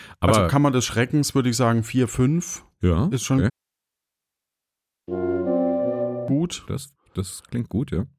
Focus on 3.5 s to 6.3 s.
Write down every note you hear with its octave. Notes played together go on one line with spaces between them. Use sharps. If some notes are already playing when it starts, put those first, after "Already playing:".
F#2 F4
C4 D5
B2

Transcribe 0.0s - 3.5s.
Aber also Kammer des Schreckens würde ich sagen vier, fünf ja, ist schon okay.